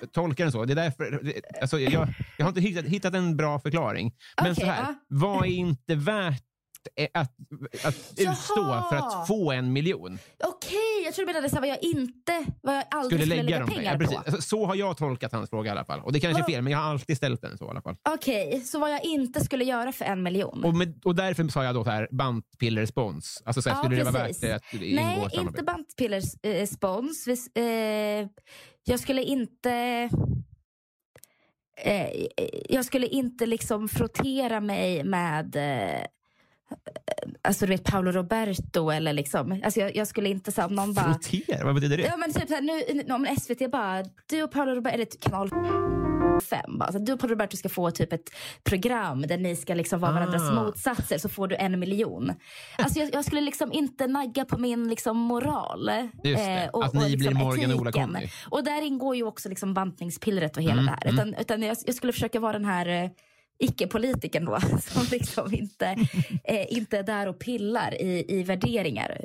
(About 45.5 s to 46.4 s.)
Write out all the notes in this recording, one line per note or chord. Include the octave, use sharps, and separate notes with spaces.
G2 F4
G4
A1
D#4
F3 F4